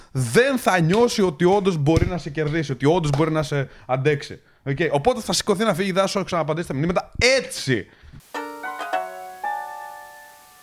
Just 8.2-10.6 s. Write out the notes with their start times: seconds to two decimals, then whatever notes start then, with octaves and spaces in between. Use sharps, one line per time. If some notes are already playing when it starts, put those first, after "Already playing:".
8.34 D4 A4 A#4
8.63 F#5 B5 C6
8.79 G#3 D#5 F5
8.93 F#3 C#5 E5 F#5
9.44 D5 G#5 A5